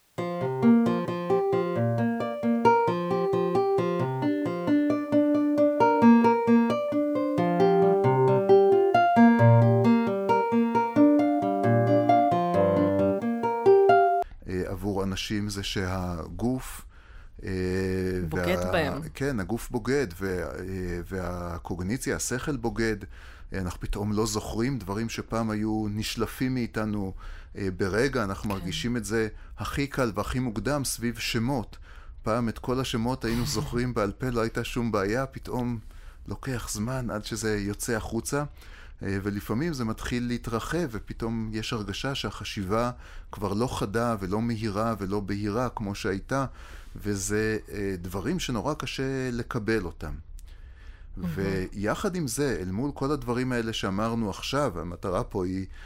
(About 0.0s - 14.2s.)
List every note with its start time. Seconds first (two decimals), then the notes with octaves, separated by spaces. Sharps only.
0.18 F3
0.41 C3
0.63 A#3
0.86 F3
1.08 F3
1.30 G4
1.53 F3
1.76 A#2
1.98 A#3
2.20 D5
2.43 A#3
2.65 A#4
2.87 F3
3.11 G4
3.33 F3
3.55 G4
3.78 F3
3.99 C3
4.22 D4
4.46 F3
4.67 D4
4.90 D5
5.12 D4
5.34 D5
5.58 D4
5.80 A#4
6.02 A#3
6.24 A#4
6.47 A#3
6.70 D5
6.92 D4
7.15 C5
7.38 F3
7.60 G4
7.82 G3
8.04 C3
8.28 G3
8.49 G4
8.72 F4
8.94 F5
9.16 A#3
9.39 A#2
9.62 G4
9.84 A#3
10.07 G3
10.29 A#4
10.52 A#3
10.75 A#4
10.96 D4
11.19 F5
11.42 G3
11.63 A#2
11.87 D4
12.09 F5
12.31 F3
12.54 G2
12.76 D4
12.99 G3
13.22 A#3
13.43 A#4
13.66 G4
13.89 F5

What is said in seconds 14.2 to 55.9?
עבור אנשים זה שהגוף... בוגד וה... בהם. כן, הגוף בוגד, וה... והקוגניציה, השכל בוגד. אנחנו פתאום לא זוכרים דברים שפעם היו נשלפים מאיתנו ברגע, אנחנו כן. מרגישים את זה הכי קל והכי מוקדם סביב שמות. פעם את כל השמות היינו זוכרים בעל פה, לא הייתה שום בעיה, פתאום לוקח זמן עד שזה יוצא החוצה. ולפעמים זה מתחיל להתרחב, ופתאום יש הרגשה שהחשיבה כבר לא חדה ולא מהירה ולא בהירה כמו שהייתה, וזה דברים שנורא קשה לקבל אותם. Mm-hmm. ויחד עם זה, אל מול כל הדברים האלה שאמרנו עכשיו, המטרה פה היא